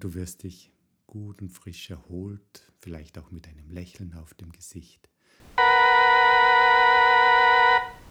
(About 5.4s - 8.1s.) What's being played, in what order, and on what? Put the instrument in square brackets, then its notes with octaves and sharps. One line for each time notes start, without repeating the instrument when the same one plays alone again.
[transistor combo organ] A#4 B4 F#5 B5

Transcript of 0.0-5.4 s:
du wirst dich gut und frisch erholt, vielleicht auch mit einem Lächeln auf dem Gesicht,